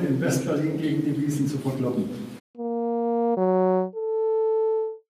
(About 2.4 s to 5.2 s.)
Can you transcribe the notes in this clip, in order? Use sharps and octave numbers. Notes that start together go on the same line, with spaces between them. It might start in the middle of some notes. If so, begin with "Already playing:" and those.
A#3
F#3
A4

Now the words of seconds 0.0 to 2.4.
in Westberlin gegen die Wiesen zu verkloppen.